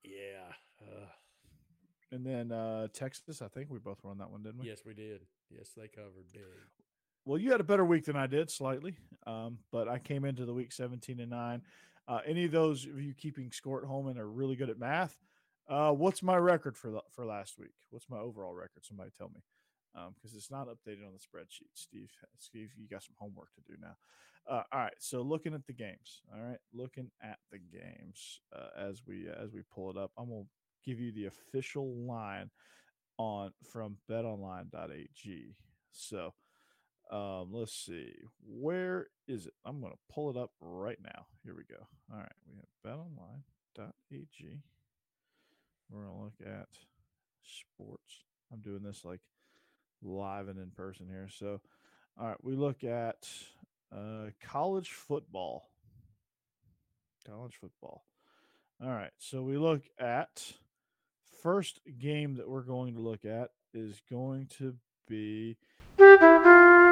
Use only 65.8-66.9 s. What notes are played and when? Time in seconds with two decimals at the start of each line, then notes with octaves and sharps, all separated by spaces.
65.99 G4
66.21 E4
66.43 F4